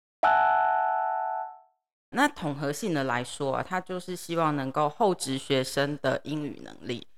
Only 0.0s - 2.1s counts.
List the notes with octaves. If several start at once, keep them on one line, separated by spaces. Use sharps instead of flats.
E5 F#5 G#5 A5 E6 F#6